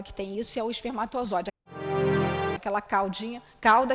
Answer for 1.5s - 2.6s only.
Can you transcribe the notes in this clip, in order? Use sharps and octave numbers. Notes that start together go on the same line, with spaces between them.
F2 C3 D#3 G3 G4
F2 F3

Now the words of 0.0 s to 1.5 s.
que tem isso é o espermatozoide,